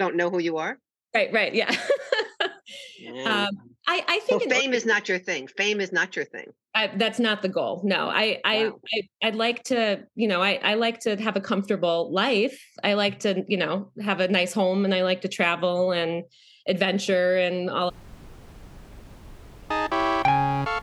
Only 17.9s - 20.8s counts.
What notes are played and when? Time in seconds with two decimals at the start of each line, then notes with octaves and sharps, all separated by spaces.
19.70 D#4 G#4 A5
19.92 E4 G4 C#5
20.25 C#3 G5 G#5
20.66 A4 F5 C#6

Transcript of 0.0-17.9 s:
don't know who you are. Right, right, yeah. yeah. Um, I, I think well, fame is not your thing. Fame is not your thing. I, that's not the goal. No, I, wow. I, I, would like to, you know, I, I like to have a comfortable life. I like to, you know, have a nice home, and I like to travel and adventure and all